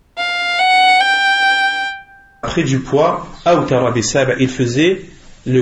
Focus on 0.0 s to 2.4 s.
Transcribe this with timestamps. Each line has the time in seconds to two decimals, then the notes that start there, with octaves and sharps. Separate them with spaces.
0.18 F5
0.59 F#5
1.00 G5